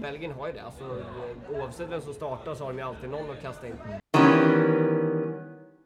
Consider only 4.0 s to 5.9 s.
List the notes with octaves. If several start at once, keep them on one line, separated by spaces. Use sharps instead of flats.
D#3 E3 G3 B3 C#4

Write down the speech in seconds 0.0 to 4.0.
Belgien har ju det. Alltså, oavsett vem som startar så har de ju alltid någon att kasta in.